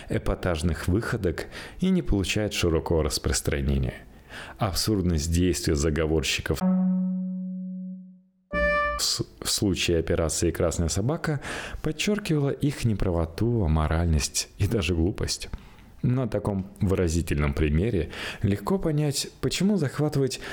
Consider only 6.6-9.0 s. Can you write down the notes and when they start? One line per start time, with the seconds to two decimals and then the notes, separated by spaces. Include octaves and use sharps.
6.61 F#3
8.53 A#1 D5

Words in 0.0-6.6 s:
эпатажных выходок и не получают широкого распространения. Абсурдность действия заговорщиков